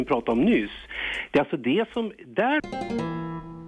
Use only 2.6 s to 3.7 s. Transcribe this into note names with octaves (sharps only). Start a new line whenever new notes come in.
F4
C4
F4
A#3
E3